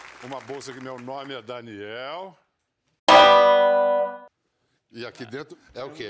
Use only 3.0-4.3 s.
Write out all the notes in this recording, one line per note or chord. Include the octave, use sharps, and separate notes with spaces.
G3 B3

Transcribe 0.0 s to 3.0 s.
uma bolsa que meu nome é Daniel.